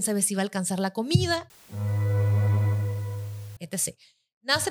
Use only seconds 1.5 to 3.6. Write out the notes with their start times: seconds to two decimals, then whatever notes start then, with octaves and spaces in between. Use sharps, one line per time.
1.70 G#2 B4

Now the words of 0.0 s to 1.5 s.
sabe si va a alcanzar la comida,